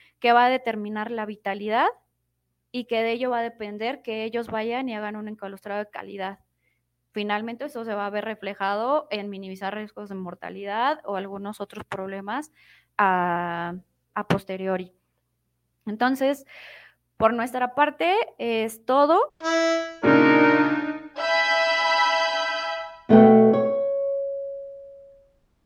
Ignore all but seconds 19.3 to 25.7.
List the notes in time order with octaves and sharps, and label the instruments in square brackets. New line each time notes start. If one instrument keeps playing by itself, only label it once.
[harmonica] E4
[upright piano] A#2 C#3 [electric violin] D4 D#4 [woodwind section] A#4
[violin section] E5 G#5 B5 G6
[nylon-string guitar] B2 A3 B3 G5
C#5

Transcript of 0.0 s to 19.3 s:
que va a determinar la vitalidad y que de ello va a depender que ellos vayan y hagan un encalostrado de calidad finalmente eso se va a ver reflejado en minimizar riesgos de mortalidad o algunos otros problemas a, posteriori. Entonces, por nuestra parte es todo.